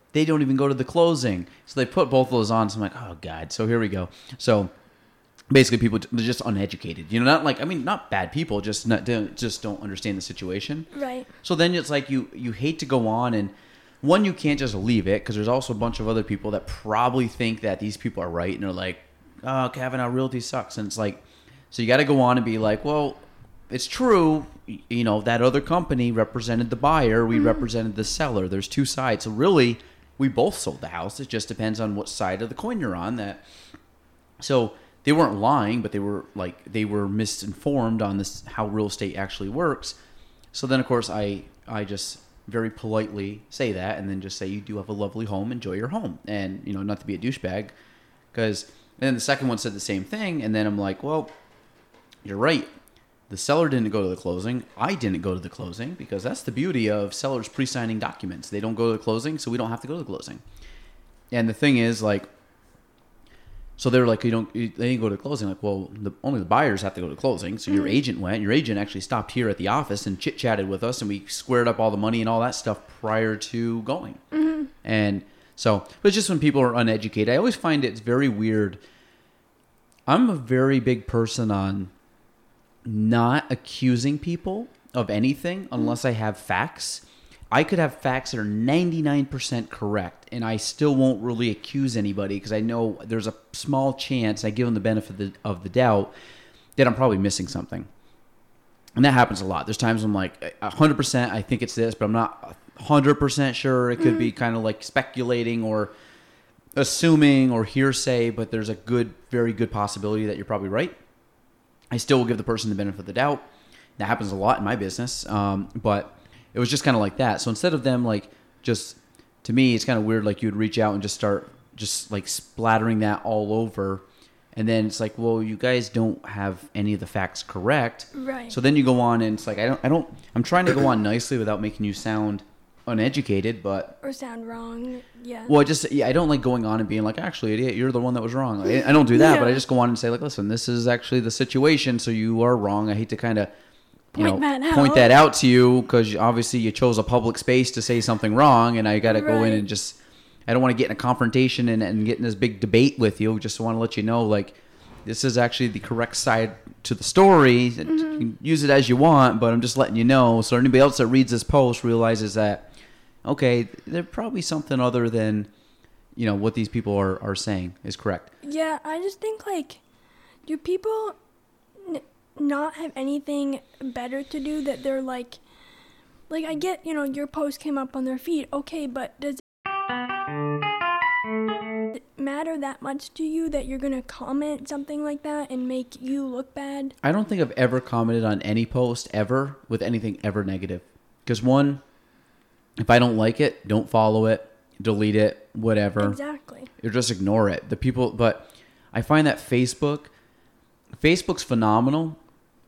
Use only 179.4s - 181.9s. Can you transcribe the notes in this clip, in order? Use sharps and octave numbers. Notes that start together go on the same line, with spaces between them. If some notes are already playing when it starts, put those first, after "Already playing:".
G4
B3
G4
D3
G#4
F4
B5
A3
G#4
A3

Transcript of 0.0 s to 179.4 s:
They don't even go to the closing. So they put both of those on. So I'm like, oh god. So here we go. So basically, people they're just uneducated. You know, not like I mean, not bad people. Just not don't, just don't understand the situation. Right. So then it's like you you hate to go on and one you can't just leave it because there's also a bunch of other people that probably think that these people are right and they're like, oh, Kavanaugh Realty sucks, and it's like, so you got to go on and be like, well, it's true. You know that other company represented the buyer, we mm-hmm. represented the seller. There's two sides. So really, we both sold the house. It just depends on what side of the coin you're on. That so they weren't lying, but they were like they were misinformed on this how real estate actually works. So then, of course, I I just very politely say that, and then just say you do have a lovely home, enjoy your home, and you know not to be a douchebag, because then the second one said the same thing, and then I'm like, well, you're right. The seller didn't go to the closing. I didn't go to the closing because that's the beauty of sellers pre-signing documents. They don't go to the closing, so we don't have to go to the closing. And the thing is, like, so they were like, you don't, you, they didn't go to closing. Like, well, the, only the buyers have to go to closing. So your mm-hmm. agent went. Your agent actually stopped here at the office and chit chatted with us, and we squared up all the money and all that stuff prior to going. Mm-hmm. And so, but just when people are uneducated, I always find it's very weird. I'm a very big person on not accusing people of anything mm-hmm. unless I have facts. I could have facts that are 99% correct and I still won't really accuse anybody because I know there's a small chance I give them the benefit of the, of the doubt that I'm probably missing something. And that happens a lot. There's times I'm like 100% I think it's this, but I'm not 100% sure. It could be kind of like speculating or assuming or hearsay, but there's a good, very good possibility that you're probably right. I still will give the person the benefit of the doubt. That happens a lot in my business, um, but it was just kind of like that. So instead of them like just to me, it's kind of weird. Like you'd reach out and just start just like splattering that all over, and then it's like, well, you guys don't have any of the facts correct. Right. So then you go on and it's like I don't, I don't. I'm trying to go on nicely without making you sound uneducated, but Or sound wrong. Yeah. well, I just yeah, I don't like going on and being like, actually, idiot, you're the one that was wrong. I, I don't do that, but I just go on and say like, listen, this is actually the situation, so you are wrong. I hate to kind of you Point know that out. point that out to you because obviously you chose a public space to say something wrong, and I got to go in and just I don't want to get in a confrontation and, and get in this big debate with you. Just want to let you know like. This is actually the correct side to the story. Mm-hmm. You can use it as you want, but I'm just letting you know so anybody else that reads this post realizes that okay, there's probably something other than you know what these people are, are saying is correct. Yeah, I just think like, do people not have anything better to do that they're like, like I get you know your post came up on their feed, okay, but does